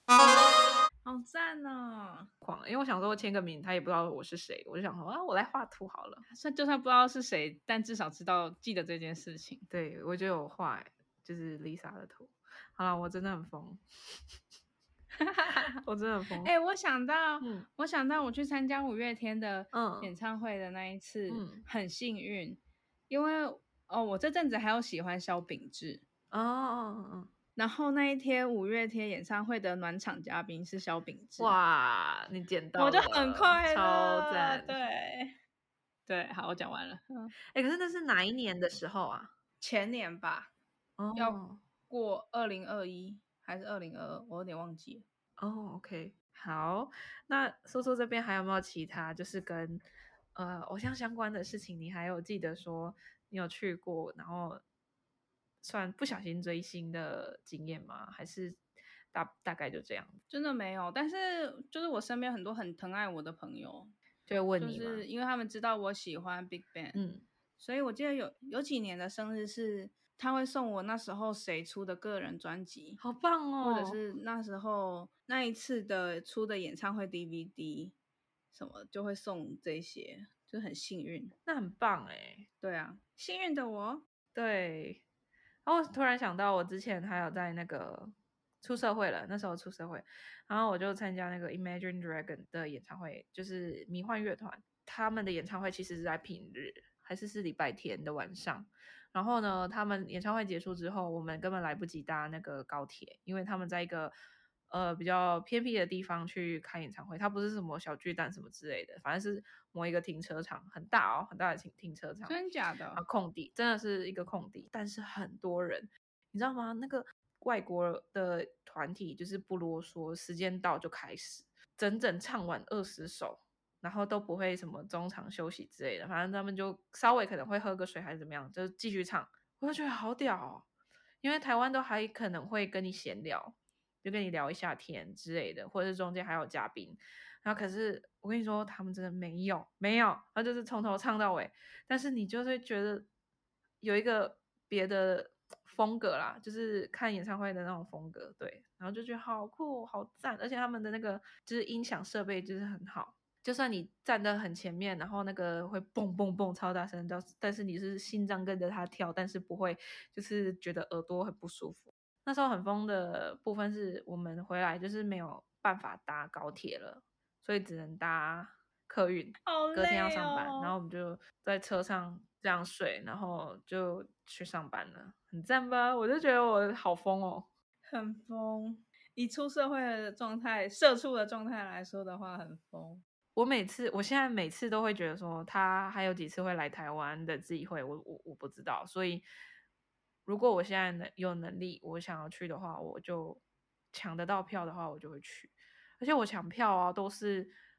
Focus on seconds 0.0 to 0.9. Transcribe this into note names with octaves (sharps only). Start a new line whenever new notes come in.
B3
C#4
C5
D#5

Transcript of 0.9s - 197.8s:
好赞哦！狂，因为我想说签个名，他也不知道我是谁，我就想说啊，我来画图好了。算就算不知道是谁，但至少知道记得这件事情。对，我就有画，就是 Lisa 的图。好了，我真的很疯，我真的很疯。哎、欸，我想到，嗯、我想到我去参加五月天的演唱会的那一次，嗯、很幸运，因为哦，我这阵子还有喜欢萧秉治哦，哦，哦。然后那一天五月天演唱会的暖场嘉宾是萧秉治。哇，你捡到了，我就很快乐，超赞。对，对，好，我讲完了。嗯，哎，可是那是哪一年的时候啊？前年吧。哦。要过二零二一还是二零二二？我有点忘记了。哦，OK，好。那苏苏这边还有没有其他就是跟呃偶像相关的事情？你还有记得说你有去过，然后？算不小心追星的经验吗？还是大大概就这样？真的没有，但是就是我身边很多很疼爱我的朋友 就会问你，就是因为他们知道我喜欢 Big Bang，嗯，所以我记得有有几年的生日是他会送我那时候谁出的个人专辑，好棒哦，或者是那时候那一次的出的演唱会 DVD 什么就会送这些，就很幸运，那很棒哎，对啊，幸运的我，对。然后我突然想到，我之前还有在那个出社会了，那时候出社会，然后我就参加那个 Imagine Dragon 的演唱会，就是迷幻乐团，他们的演唱会其实是在平日，还是是礼拜天的晚上。然后呢，他们演唱会结束之后，我们根本来不及搭那个高铁，因为他们在一个。呃，比较偏僻的地方去开演唱会，它不是什么小巨蛋什么之类的，反正是某一个停车场，很大哦，很大的停停车场，真的假的？啊，空地，真的是一个空地，但是很多人，你知道吗？那个外国的团体就是不啰嗦，时间到就开始，整整唱完二十首，然后都不会什么中场休息之类的，反正他们就稍微可能会喝个水还是怎么样，就继续唱，我就觉得好屌哦，因为台湾都还可能会跟你闲聊。就跟你聊一下天之类的，或者是中间还有嘉宾，然后可是我跟你说，他们真的没有没有，然后就是从头唱到尾，但是你就是觉得有一个别的风格啦，就是看演唱会的那种风格，对，然后就觉得好酷好赞，而且他们的那个就是音响设备就是很好，就算你站得很前面，然后那个会蹦蹦蹦超大声，但是你是心脏跟着它跳，但是不会就是觉得耳朵很不舒服。那时候很疯的部分是我们回来就是没有办法搭高铁了，所以只能搭客运，哦、隔天要上班，然后我们就在车上这样睡，然后就去上班了，很赞吧？我就觉得我好疯哦，很疯。以出社会的状态、社畜的状态来说的话，很疯。我每次，我现在每次都会觉得说，他还有几次会来台湾的机会，我我我不知道，所以。如果我现在能有能力，我想要去的话，我就抢得到票的话，我就会去。而且我抢票啊，都是